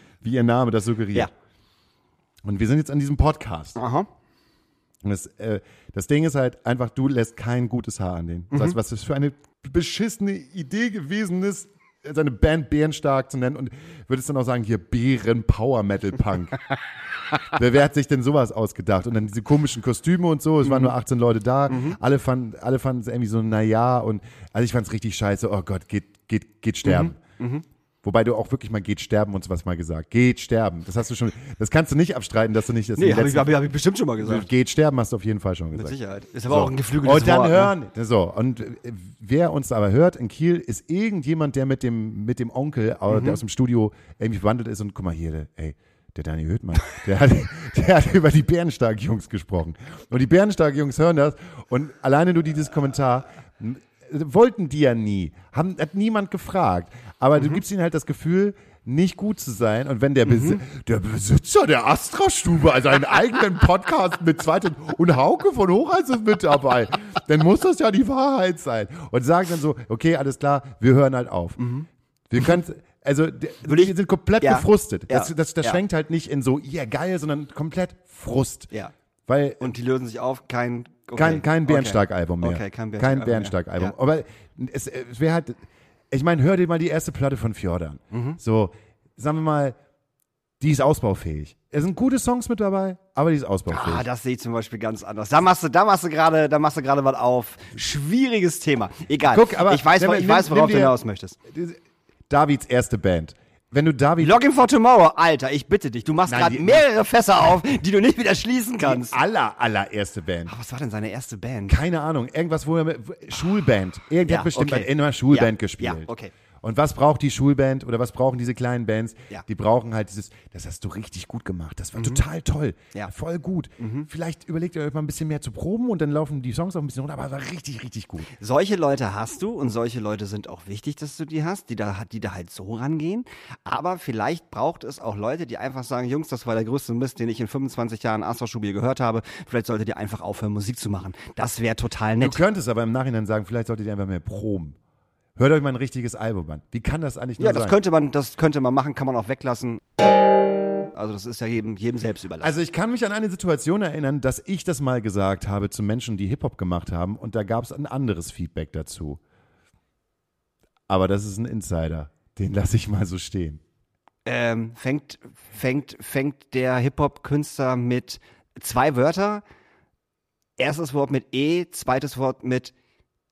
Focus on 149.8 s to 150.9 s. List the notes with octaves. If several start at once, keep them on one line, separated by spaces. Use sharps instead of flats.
D#3 G3 G4 C5 D#5 G#5